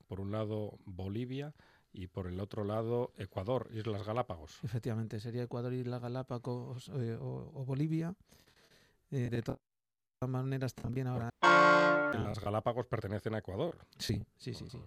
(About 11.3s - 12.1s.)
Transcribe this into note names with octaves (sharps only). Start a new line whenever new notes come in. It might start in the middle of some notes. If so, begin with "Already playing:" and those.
D3 F3 A#5 C#6 F6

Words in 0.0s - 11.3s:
Por un lado Bolivia y por el otro lado Ecuador, Islas Galápagos. Efectivamente, sería Ecuador, Islas Galápagos eh, o, o, Bolivia. Eh, de todas maneras también ahora...